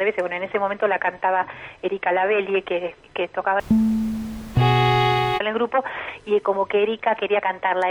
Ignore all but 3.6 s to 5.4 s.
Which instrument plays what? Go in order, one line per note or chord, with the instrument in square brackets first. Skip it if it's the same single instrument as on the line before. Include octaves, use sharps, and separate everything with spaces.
[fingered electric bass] A3
[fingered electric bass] B2 [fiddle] F#4 G#4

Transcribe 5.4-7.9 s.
en el grupo, y como que Erika quería cantarla